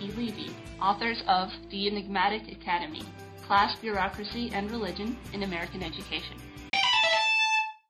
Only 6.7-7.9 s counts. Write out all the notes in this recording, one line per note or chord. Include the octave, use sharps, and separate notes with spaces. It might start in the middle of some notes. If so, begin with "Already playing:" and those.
G5
B5
A5
E5
A5